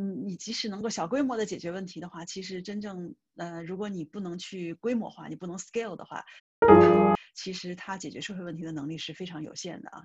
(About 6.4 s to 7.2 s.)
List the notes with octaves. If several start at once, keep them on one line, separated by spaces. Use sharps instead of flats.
A#4
G2 F3 G#4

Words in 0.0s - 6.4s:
你即使能够小规模的解决问题的话，其实真正呃，如果你不能去规模化，你不能 scale 的话，